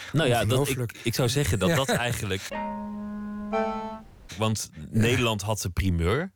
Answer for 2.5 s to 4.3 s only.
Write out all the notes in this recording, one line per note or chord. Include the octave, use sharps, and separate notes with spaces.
G#3 C#5 D#5 A#5
A3 G5